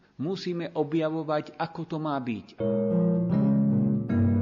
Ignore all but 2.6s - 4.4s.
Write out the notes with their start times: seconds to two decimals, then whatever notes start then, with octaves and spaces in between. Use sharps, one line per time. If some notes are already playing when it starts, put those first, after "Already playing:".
Already playing: A#2 G#3 E4 A#4 C#5
2.90 F3
3.30 C#3 E3 G3 G#3 C#4
3.69 A#2
4.09 G2 C3 G3 A#3 E4